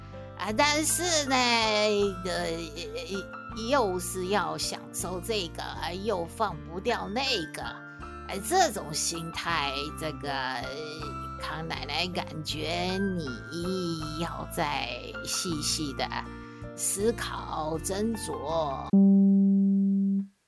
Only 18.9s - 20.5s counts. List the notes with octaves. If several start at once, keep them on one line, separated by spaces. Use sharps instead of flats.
G3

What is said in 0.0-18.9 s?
啊，但是呢，呃，又是要享受这个，又放不掉那个，哎，这种心态，这个。康奶奶感觉你要再细细的思考斟酌，